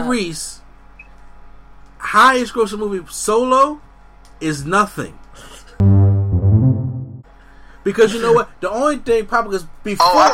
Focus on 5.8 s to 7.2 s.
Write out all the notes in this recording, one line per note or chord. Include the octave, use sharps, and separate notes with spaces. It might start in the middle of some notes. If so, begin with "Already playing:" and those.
Already playing: G2
F2
G2
A2
C3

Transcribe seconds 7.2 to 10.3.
Because you know what? The only thing probably because before. Oh, I